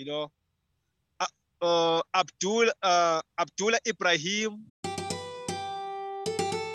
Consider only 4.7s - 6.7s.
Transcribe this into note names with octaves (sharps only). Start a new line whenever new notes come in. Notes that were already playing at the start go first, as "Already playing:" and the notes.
G4
G4
B4
G4
A4
G4
A4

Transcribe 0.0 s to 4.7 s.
know, uh, uh, Abdul uh, Abdullah Ibrahim,